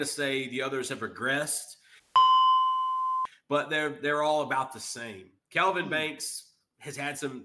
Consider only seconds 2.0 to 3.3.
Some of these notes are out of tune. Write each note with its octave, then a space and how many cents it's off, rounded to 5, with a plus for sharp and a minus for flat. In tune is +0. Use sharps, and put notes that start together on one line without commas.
C6 -20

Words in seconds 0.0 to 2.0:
to say the others have regressed,